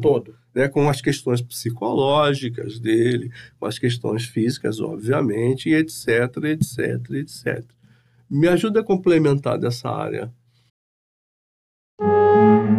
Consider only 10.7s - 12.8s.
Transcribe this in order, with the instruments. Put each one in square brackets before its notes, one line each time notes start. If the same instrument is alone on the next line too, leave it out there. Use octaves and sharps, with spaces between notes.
[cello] G2 [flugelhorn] G#4
[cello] A2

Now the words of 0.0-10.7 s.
todo. Né, com as questões psicológicas dele, com as questões físicas, obviamente, e etc, etc, etc me ajuda a complementar dessa área.